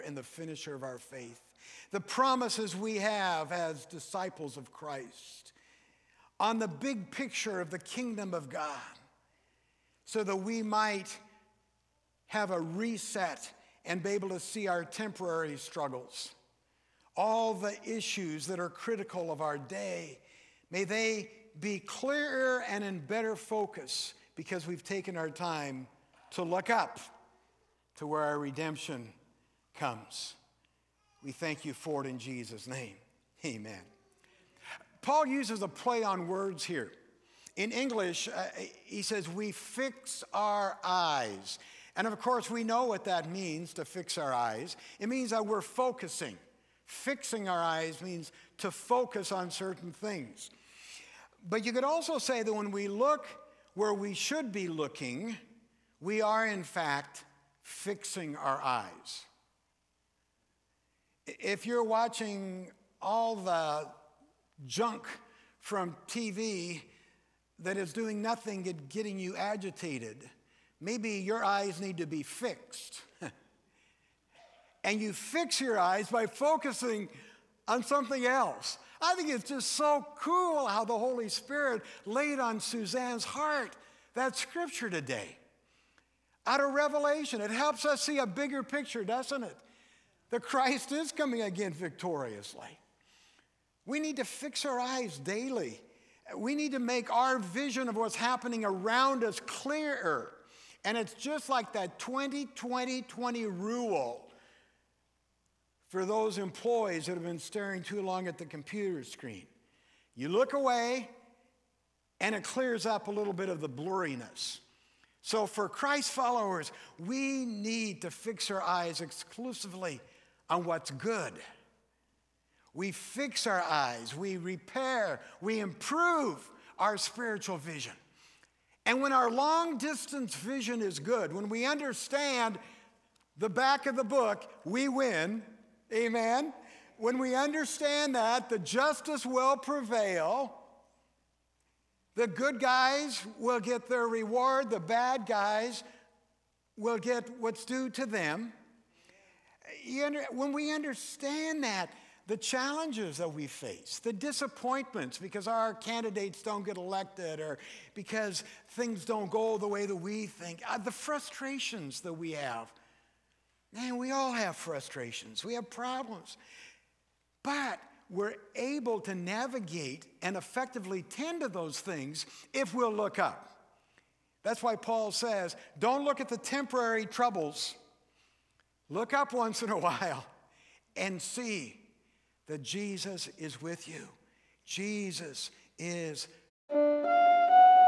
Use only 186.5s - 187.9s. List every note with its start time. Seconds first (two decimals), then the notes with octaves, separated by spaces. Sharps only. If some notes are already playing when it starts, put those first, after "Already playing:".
186.71 D4
187.07 F5
187.51 F#5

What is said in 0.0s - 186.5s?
and the finisher of our faith, the promises we have as disciples of Christ, on the big picture of the kingdom of God, so that we might have a reset and be able to see our temporary struggles all the issues that are critical of our day. May they be clearer and in better focus because we've taken our time to look up to where our redemption comes. We thank you for it in Jesus' name. Amen. Paul uses a play on words here. In English, uh, he says, We fix our eyes. And of course, we know what that means to fix our eyes. It means that we're focusing. Fixing our eyes means to focus on certain things. But you could also say that when we look where we should be looking, we are in fact fixing our eyes. If you're watching all the junk from TV that is doing nothing but getting you agitated, maybe your eyes need to be fixed and you fix your eyes by focusing on something else. I think it's just so cool how the Holy Spirit laid on Suzanne's heart that scripture today. Out of Revelation, it helps us see a bigger picture, doesn't it? The Christ is coming again victoriously. We need to fix our eyes daily. We need to make our vision of what's happening around us clearer. And it's just like that 20 20 20 rule for those employees that have been staring too long at the computer screen. You look away, and it clears up a little bit of the blurriness. So, for Christ followers, we need to fix our eyes exclusively on what's good. We fix our eyes, we repair, we improve our spiritual vision. And when our long distance vision is good, when we understand the back of the book, we win, Amen. When we understand that, the justice will prevail. The good guys will get their reward, the bad guys will get what's due to them. When we understand that, the challenges that we face, the disappointments because our candidates don't get elected or because things don't go the way that we think, uh, the frustrations that we have, Man, we all have frustrations, we have problems. But we're able to navigate and effectively tend to those things if we'll look up. That's why Paul says, don't look at the temporary troubles. Look up once in a while and see that Jesus is with you. Jesus is